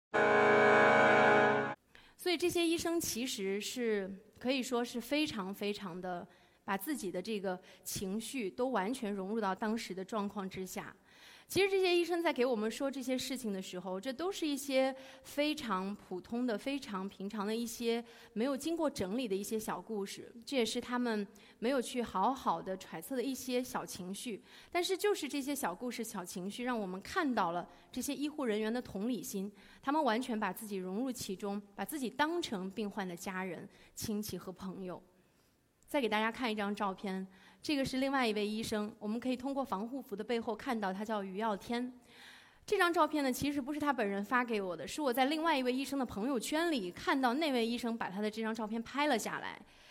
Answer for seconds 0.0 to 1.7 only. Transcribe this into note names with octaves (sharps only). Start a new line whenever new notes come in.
E2 A2 C#3 G#3 A#4 F#5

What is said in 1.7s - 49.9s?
所以这些医生其实是可以说是非常非常的把自己的这个情绪都完全融入到当时的状况之下。其实这些医生在给我们说这些事情的时候，这都是一些非常普通的、非常平常的一些没有经过整理的一些小故事。这也是他们没有去好好的揣测的一些小情绪。但是就是这些小故事、小情绪，让我们看到了这些医护人员的同理心。他们完全把自己融入其中，把自己当成病患的家人、亲戚和朋友。再给大家看一张照片，这个是另外一位医生。我们可以通过防护服的背后看到，他叫于耀天。这张照片呢，其实不是他本人发给我的，是我在另外一位医生的朋友圈里看到那位医生把他的这张照片拍了下来，